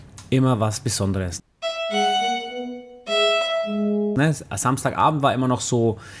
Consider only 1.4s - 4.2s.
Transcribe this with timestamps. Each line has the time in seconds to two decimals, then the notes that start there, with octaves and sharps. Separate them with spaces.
1.62 E5
1.91 G#3 F#5
2.20 A#3
2.50 B3
3.08 G#3 E5
3.66 G#3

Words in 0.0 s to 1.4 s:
immer was Besonderes.